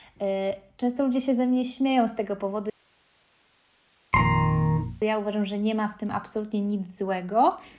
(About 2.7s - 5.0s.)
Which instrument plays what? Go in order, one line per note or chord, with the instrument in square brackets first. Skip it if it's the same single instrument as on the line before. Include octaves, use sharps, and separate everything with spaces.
[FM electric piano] G#1 F2 A#2 [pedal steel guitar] D#3 A#5 C6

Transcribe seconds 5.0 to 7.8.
Ja uważam, że nie ma w tym absolutnie nic złego,